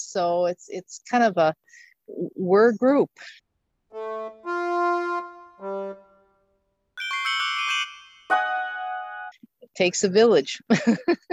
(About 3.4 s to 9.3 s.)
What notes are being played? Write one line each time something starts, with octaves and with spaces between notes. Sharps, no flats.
A3
F4
G3
F#6 G6 D7 G7
C#6 C7
E6 G6 C#7 F#7 G7
D6 F#6 G6 C#7
D6 D#7 G7
C#6 G6 D#7 E7 F#7
D#5 F#5 G#5 D#6